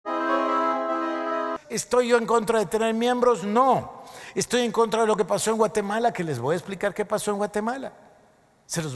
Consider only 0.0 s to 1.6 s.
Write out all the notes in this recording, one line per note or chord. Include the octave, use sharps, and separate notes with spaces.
C4 E4 G#4 D#5
C5
C#5
D#5
E5
C4 E4 G#4 E5
D#5
E5
E5
D#5